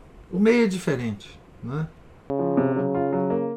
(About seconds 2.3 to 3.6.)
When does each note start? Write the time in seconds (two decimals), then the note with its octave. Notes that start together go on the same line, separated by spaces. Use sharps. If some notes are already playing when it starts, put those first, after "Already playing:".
Already playing: C#3
2.39 F3
2.57 C3
2.75 C#3 F#3
2.95 F4
3.13 F#3
3.30 A#3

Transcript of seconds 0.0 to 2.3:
o meio é diferente, né?